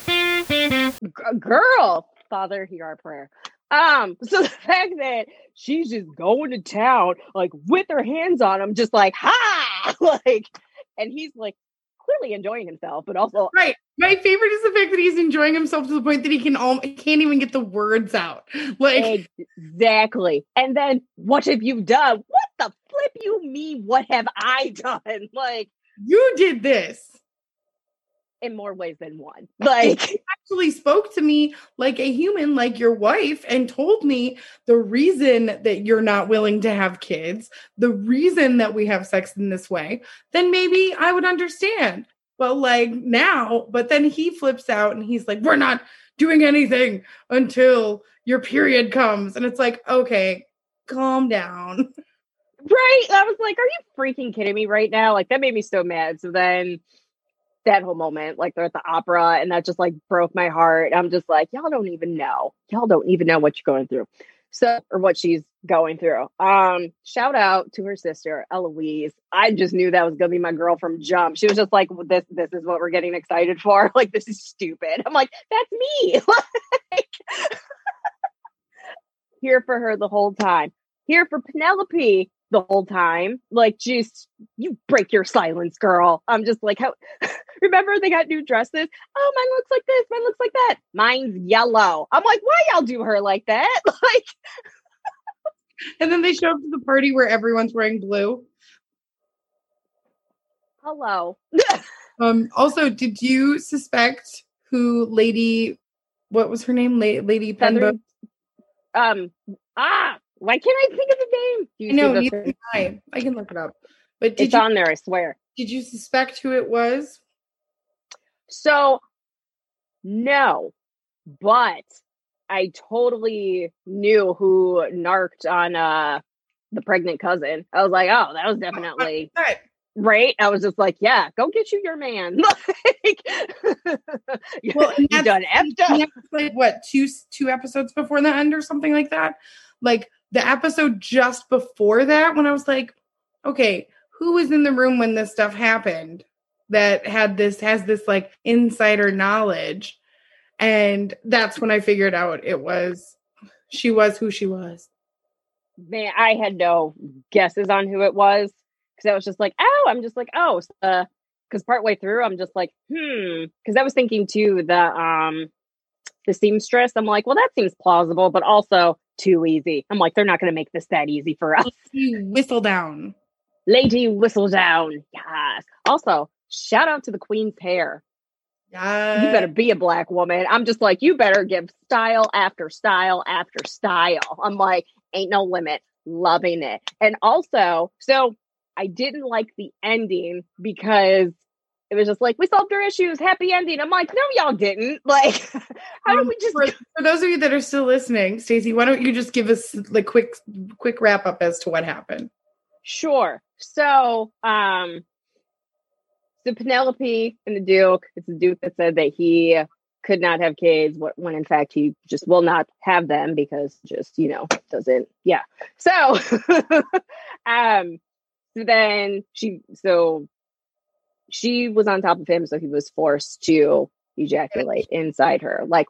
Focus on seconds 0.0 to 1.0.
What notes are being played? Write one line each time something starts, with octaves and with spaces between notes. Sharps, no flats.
F4
D4
C4